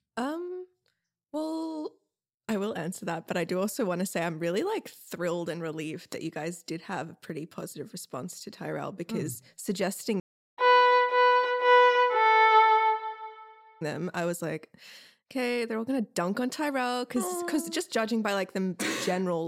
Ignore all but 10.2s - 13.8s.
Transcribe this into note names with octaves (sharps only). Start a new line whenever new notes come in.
B4
B4
B4
A4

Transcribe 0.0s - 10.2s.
Um, well, I will answer that, but I do also want to say I'm really like thrilled and relieved that you guys did have a pretty positive response to Tyrel because suggesting